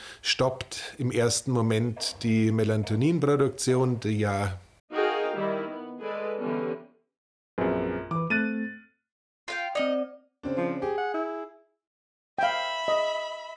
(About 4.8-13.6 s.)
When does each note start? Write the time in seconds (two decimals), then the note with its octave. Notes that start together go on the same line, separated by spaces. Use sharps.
4.92 D#4 F#4 G#4 A#4 F5 G5
5.36 D#3 G3 E4
5.69 B3
6.01 G#3 G#4 A4 B4 D5
6.40 D3 E3 G3 B3 C#4
7.58 A#1 F#2 C4 G#4 B4
8.11 E3 B4 D6
8.30 A3 C4 F#6 A6 D#7
9.48 F4 F5 G5
9.75 C4 D#4 D5 D#5
10.43 C#3 C4 D4
10.58 F3
10.82 G4 G#4
10.98 F#5
11.14 E4
12.39 E5 F5 G5 B5
12.88 D#5